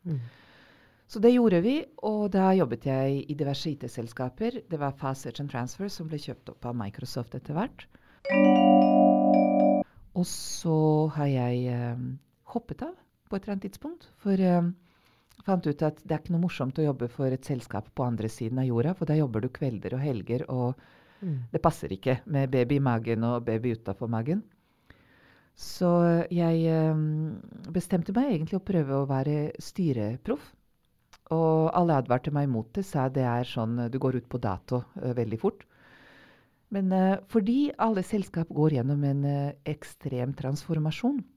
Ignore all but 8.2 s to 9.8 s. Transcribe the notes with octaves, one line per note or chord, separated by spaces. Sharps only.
C#5
G3 B3 D4 D5
F#5
F5
D#5
D5
D5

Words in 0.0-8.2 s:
Mm. Så det gjorde vi, og da jobbet jeg i diverse IT-selskaper. Det var Fast Search and Transfer som ble kjøpt opp av Microsoft etter hvert.